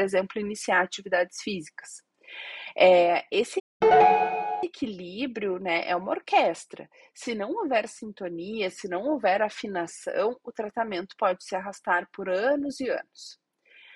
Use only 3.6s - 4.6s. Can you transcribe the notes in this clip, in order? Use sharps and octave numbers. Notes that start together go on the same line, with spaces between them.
A4
F#5
G#5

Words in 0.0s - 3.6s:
exemplo, iniciar atividades físicas. É, esse